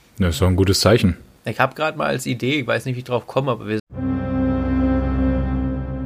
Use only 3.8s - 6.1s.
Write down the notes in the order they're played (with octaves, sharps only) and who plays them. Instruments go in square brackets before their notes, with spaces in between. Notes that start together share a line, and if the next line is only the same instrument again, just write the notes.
[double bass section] C2 F#2 C#3 C4